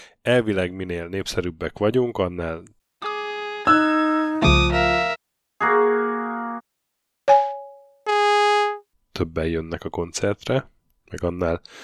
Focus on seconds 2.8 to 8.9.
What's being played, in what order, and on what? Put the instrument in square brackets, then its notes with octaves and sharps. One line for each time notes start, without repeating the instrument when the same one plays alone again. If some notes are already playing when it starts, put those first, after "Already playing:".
[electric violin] G#4 [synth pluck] D6 D#6
[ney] D#4 [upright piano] E6 F#6 [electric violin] G#6
[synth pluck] C2 C#3 A3 [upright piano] F3 [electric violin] D6 D#6
[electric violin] A#4 E5 [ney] F5
[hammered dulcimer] A#3 F#4 G#4
[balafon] C#5 G#5
[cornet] G#4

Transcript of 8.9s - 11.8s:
többen jönnek a koncertre, meg annál